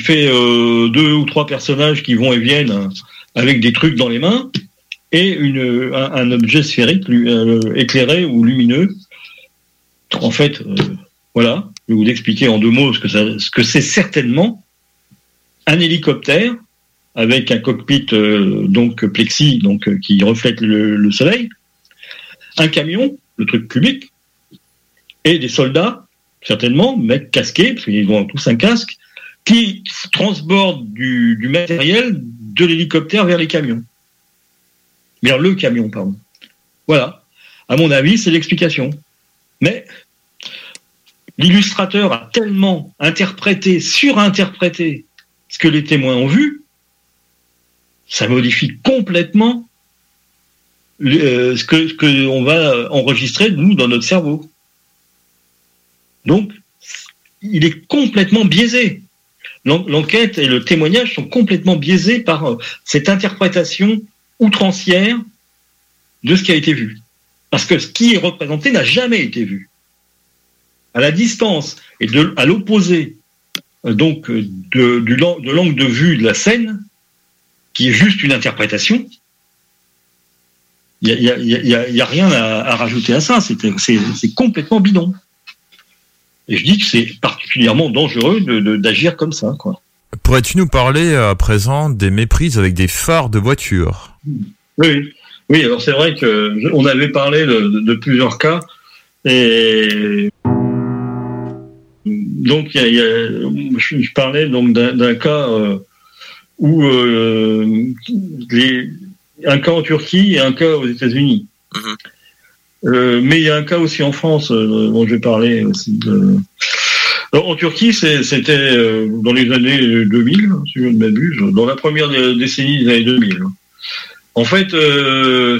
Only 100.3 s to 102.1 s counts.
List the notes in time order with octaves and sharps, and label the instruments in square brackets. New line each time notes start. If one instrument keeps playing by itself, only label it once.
[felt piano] C2 B2